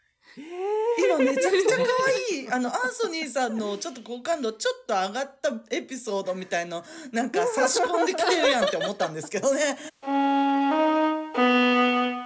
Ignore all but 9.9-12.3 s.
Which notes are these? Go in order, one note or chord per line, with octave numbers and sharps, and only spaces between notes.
C#4
D#4
B3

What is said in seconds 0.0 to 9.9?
今めちゃくちゃ可愛い、あの、アンソニーさんのちょっと好感度ちょっと上がったエピソードみたいの、なんか差し込んできてるやんって思ったんですけどね。